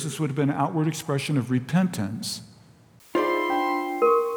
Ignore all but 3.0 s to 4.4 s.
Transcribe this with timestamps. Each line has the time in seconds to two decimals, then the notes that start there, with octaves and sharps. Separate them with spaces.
3.15 D#4 F4 G#4 C5 D5 E5 B5 C6
3.49 D4 G5
4.02 A#4 C6 C#6